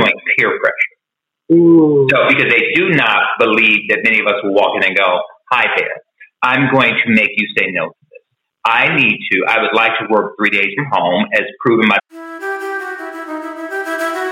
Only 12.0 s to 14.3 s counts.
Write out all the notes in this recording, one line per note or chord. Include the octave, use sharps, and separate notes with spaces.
E4
G4
G4
F#4
E4
E4
D#4
E4
E4
G4
E4
E4
F#4